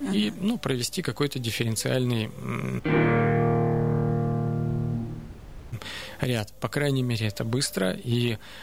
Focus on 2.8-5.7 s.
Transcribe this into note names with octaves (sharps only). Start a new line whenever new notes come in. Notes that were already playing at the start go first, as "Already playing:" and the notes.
A#2 D#3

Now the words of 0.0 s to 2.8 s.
Uh-huh. И ну, провести какой-то дифференциальный